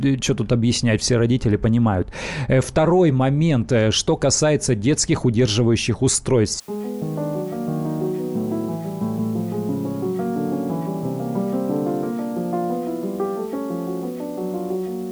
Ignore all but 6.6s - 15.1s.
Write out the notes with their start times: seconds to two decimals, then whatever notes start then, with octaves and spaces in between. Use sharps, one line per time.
6.68 G#3
6.84 B3
7.02 D#3
7.17 D4
7.35 F#3
7.52 A#3
7.68 D#3
7.85 D#4
8.01 F#3
8.19 B3
8.35 A2
8.51 E4
8.68 E3
8.85 G3
9.01 A2
9.18 A2
9.35 F3
9.52 G#3
9.69 C#3
9.85 C#4
10.02 F#3
10.19 A#3
10.36 D3
10.52 C#4
10.70 E3
10.86 G3
11.03 C3
11.20 A#3
11.35 G3
11.53 C4
11.69 D3
11.86 F4
12.03 A#3
12.19 D4
12.36 F3
12.53 F4
12.70 B3
12.87 E4
13.03 G3
13.20 G4
13.36 A3
13.53 C#4
13.70 F3
13.87 F#4
14.03 B3
14.20 D4
14.37 F#3
14.54 F4
14.70 F#3
14.86 A#3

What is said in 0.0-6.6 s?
Что тут объяснять, все родители понимают. Второй момент, что касается детских удерживающих устройств.